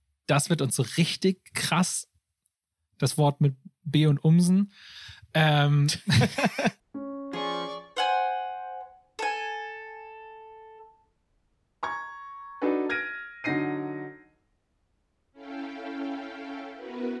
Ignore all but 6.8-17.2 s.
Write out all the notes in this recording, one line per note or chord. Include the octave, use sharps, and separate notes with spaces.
C#4
F3 G#4 D5 C#6
C5 F#5 G#5
A4 G#5
A#5 C#6 G#6
D4 D#4 F#4 A4 B4
F6 G#6 A#6 D7 D#7
D3 F#3 D#4 A#6 C7 D#7
C#4 E4 A4 F5 G5
B3 E4 F#4 A#4 B4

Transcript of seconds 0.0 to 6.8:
das wird uns so richtig krass. Das Wort mit B und Umsen. Ähm,